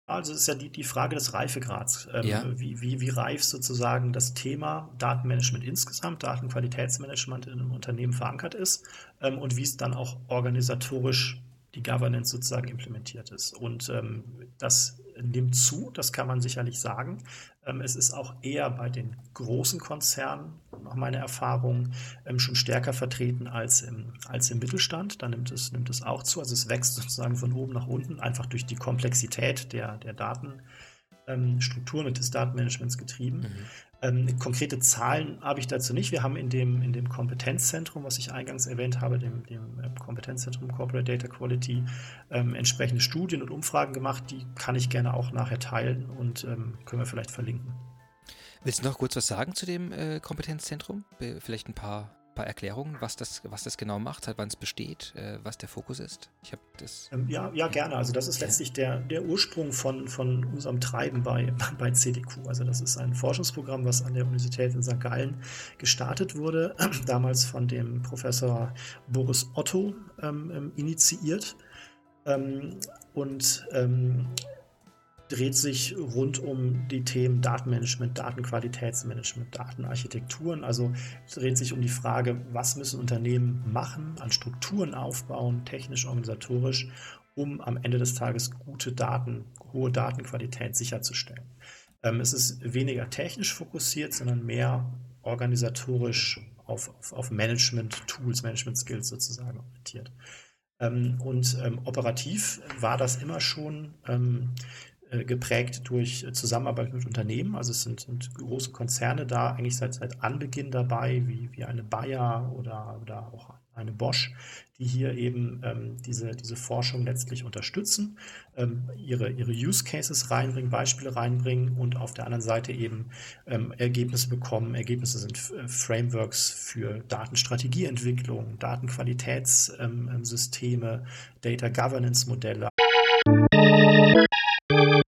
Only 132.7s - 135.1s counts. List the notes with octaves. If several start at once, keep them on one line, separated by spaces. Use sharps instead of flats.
A#4 F#5 G#5 B5
A2 D4
D3 G#3 D#5 A5 A#5
A3 E4 B4 G#6
G#5 A#5
D3 G#4 G5 D6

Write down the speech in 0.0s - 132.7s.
Also es ist ja die, die Frage des Reifegrads. Ähm, ja. wie, wie, wie reif sozusagen das Thema Datenmanagement insgesamt, Datenqualitätsmanagement in einem Unternehmen verankert ist ähm, und wie es dann auch organisatorisch die Governance sozusagen implementiert ist. Und ähm, das nimmt zu, das kann man sicherlich sagen. Ähm, es ist auch eher bei den großen Konzernen, nach meiner Erfahrung, ähm, schon stärker vertreten als im, als im Mittelstand. Da nimmt es, nimmt es auch zu. Also es wächst sozusagen von oben nach unten, einfach durch die Komplexität der, der Daten ähm, und des Datenmanagements getrieben. Mhm. Ähm, konkrete Zahlen habe ich dazu nicht. Wir haben in dem, in dem Kompetenzzentrum, was ich eingangs erwähnt habe, dem, dem ähm, Kompetenzzentrum Corporate Data Quality, ähm, entsprechende Studien und Umfragen gemacht. Die kann ich gerne auch nachher teilen und ähm, können wir vielleicht verlinken. Willst du noch kurz was sagen zu dem äh, Kompetenzzentrum? Vielleicht ein paar paar Erklärungen, was das, was das genau macht, seit wann es besteht, äh, was der Fokus ist? Ich habe das. Ähm, ja, ja, gerne. Also das ist letztlich der, der Ursprung von, von unserem Treiben bei, bei CDQ. Also das ist ein Forschungsprogramm, was an der Universität in St. Gallen gestartet wurde, damals von dem Professor Boris Otto ähm, ähm initiiert. Ähm, und ähm, dreht sich rund um die Themen Datenmanagement, Datenqualitätsmanagement, Datenarchitekturen. Also dreht sich um die Frage, was müssen Unternehmen machen, an Strukturen aufbauen, technisch, organisatorisch, um am Ende des Tages gute Daten, hohe Datenqualität sicherzustellen. Ähm, es ist weniger technisch fokussiert, sondern mehr organisatorisch auf, auf, auf Management-Tools, Management-Skills sozusagen orientiert. Ähm, und ähm, operativ war das immer schon ähm, äh, geprägt durch Zusammenarbeit mit Unternehmen. Also es sind, sind, große Konzerne da eigentlich seit, seit Anbeginn dabei, wie, wie eine Bayer oder, oder auch eine Bosch, die hier eben ähm, diese, diese Forschung letztlich unterstützen, ähm, ihre, ihre Use Cases reinbringen, Beispiele reinbringen und auf der anderen Seite eben ähm, Ergebnisse bekommen. Ergebnisse sind äh, Frameworks für Datenstrategieentwicklung, Datenqualitätssysteme, ähm, Data Governance Modelle.